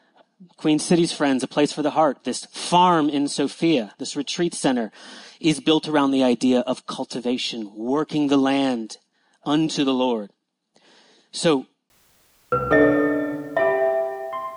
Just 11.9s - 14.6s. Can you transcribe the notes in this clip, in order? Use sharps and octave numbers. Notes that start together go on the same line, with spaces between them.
C2 B4
D3 C#4 D4 A4 D#5
G4 E5 B5
C6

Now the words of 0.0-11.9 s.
Queen City's friends, a place for the heart, this farm in Sophia, this retreat center is built around the idea of cultivation, working the land unto the Lord. So